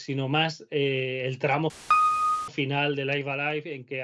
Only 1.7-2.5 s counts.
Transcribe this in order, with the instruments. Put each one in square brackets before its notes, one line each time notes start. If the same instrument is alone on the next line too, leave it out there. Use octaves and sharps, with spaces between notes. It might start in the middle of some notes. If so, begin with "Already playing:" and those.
[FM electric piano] D#6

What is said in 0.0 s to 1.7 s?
Sino más eh, el tramo